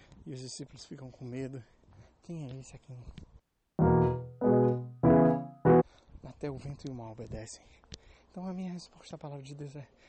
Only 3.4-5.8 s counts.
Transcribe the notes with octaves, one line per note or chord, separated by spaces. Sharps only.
E2 B2 A#3
B2 G#3 B3
C#3 E3 B3 E4 G#4
E3 B3 F#4